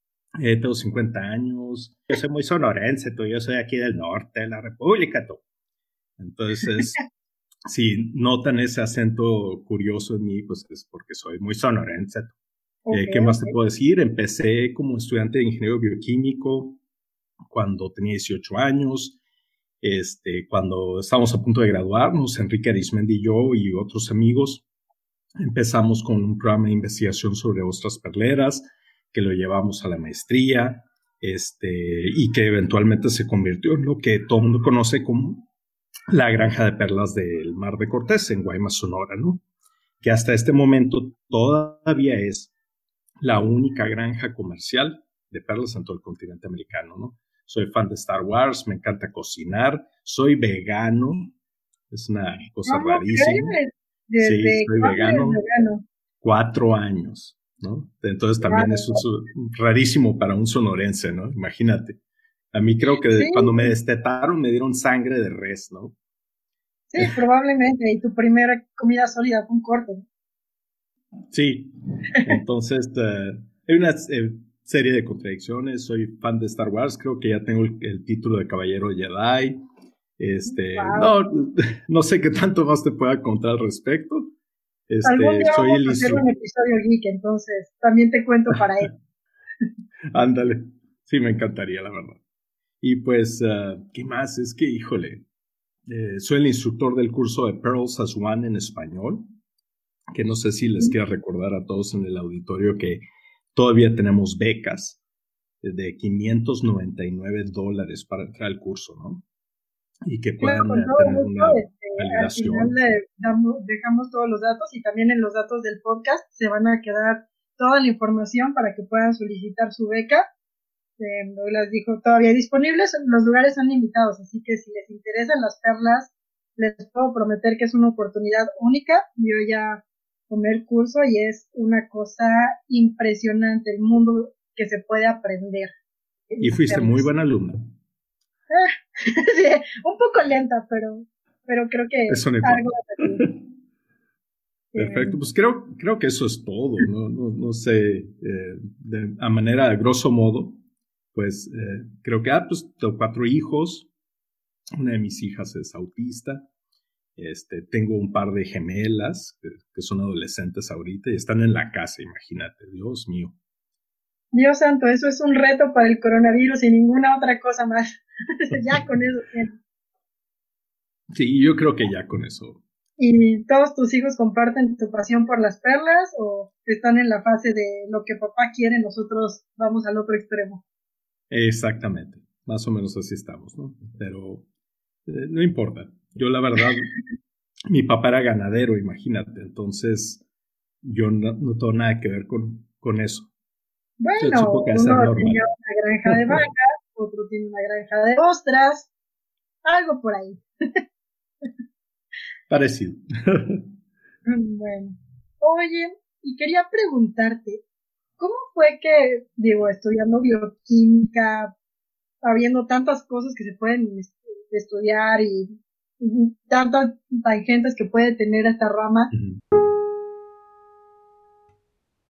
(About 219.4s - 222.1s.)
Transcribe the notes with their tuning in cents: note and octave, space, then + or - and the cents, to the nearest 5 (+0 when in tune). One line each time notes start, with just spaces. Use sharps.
G#4 -5